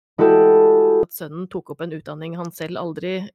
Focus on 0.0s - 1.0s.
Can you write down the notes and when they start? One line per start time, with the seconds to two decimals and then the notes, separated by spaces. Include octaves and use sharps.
0.18 G#3 E4 F#4 G4 A4